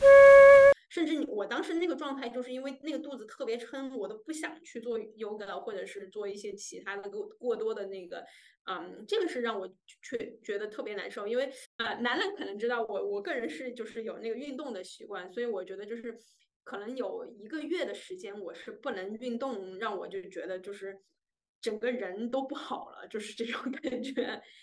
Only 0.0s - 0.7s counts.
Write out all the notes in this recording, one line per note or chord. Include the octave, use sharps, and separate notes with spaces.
C#5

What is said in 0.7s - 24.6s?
甚至我当时那个状态，就是因为那个肚子特别撑，我都不想去做 yoga 或者是做一些其他的过过多的那个，嗯，这个是让我却觉得特别难受，因为呃，男人可能知道我我个人是就是有那个运动的习惯，所以我觉得就是可能有一个月的时间我是不能运动，让我就觉得就是。整个人都不好了，就是这种 感觉，